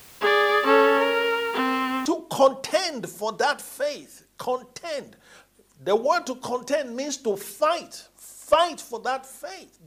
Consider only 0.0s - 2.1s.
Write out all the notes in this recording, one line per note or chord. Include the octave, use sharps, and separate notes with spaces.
G#4 D5
C#4 A4
A#4
C4